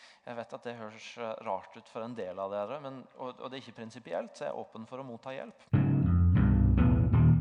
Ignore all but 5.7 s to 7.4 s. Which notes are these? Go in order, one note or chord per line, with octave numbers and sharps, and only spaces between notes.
G#2 C#3 F#3
F2
C2 G2 B2
B1 E2 A2 B3
D#1 D#2 A#2 G3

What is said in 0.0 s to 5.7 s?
Jeg vet at det høres eh, rart ut for en del av dere, men, og, og, det er ikke prinsipielt, så jeg er åpen for å motta hjelp.